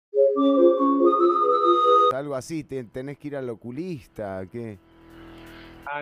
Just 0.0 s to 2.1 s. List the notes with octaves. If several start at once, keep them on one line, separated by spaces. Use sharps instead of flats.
G#4 C#5
C#4 D6
F4 G#4 C5
C#4 C#6
F4 G#4 C5
D#6
F4 E6
D#6
G#4 B4 D#6
E6
F4 D#6
G#4 B4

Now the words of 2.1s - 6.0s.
algo así, te- tenés que ir al oculista, ¿qué? Ah,